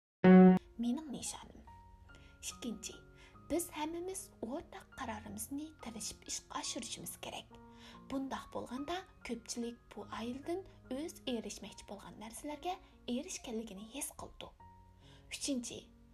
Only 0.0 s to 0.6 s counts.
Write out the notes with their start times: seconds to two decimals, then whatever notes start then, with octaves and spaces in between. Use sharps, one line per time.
0.24 F#3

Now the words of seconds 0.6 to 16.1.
mening nishonim ikkinchi biz hammamiz o'rtaq qarorimizni tirishib ishga oshirishimiz kerak bundoq bo'lganda ko'pchilik bu oiladan o'z erishmoqchi bo'lgan narsalarga erishganligini his qildi uchinchi